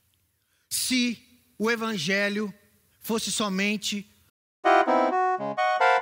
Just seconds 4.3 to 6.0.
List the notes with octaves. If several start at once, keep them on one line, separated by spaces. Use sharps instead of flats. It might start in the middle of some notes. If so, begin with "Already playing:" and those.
E4 F4 G4 D#5 F#5
B3 C4 D#4 E4
F#4
C#3 G#3
D#5 F#5 C#6
A#4 C5 F5 F#5 A5 B5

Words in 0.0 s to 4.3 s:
se o Evangelho fosse somente